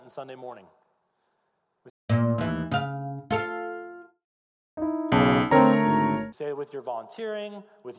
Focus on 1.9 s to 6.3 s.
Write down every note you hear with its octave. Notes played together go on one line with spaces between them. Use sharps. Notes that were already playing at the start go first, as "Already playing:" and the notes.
A#2
D#2 E3
C#3 F5
F4 A4 F5
D#4 E4
B1 C#3 A5
D3 A3 C4 A#4 C#5 A#5
G#1